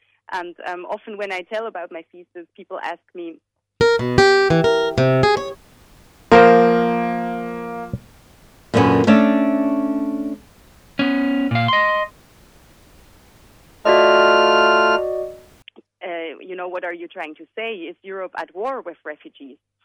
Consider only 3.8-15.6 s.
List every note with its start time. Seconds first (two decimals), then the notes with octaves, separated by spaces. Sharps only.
3.81 A#4
3.99 B2
4.18 G4
4.50 E3
4.64 A#4
4.98 C3
5.23 G#4
5.37 C#5
6.32 F3 A#3 A#4 C5
8.74 F#2 A#2 D3 G3 B3 C#4
9.07 A3 C#4 D4 C#5 D5 E5
10.99 B3 C#4
11.51 A#2 F5
11.68 D#5 C6
13.85 A3 F4 F#4 D5 D#5 F6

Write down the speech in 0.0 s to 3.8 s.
And um, often when I tell about my thesis, people ask me,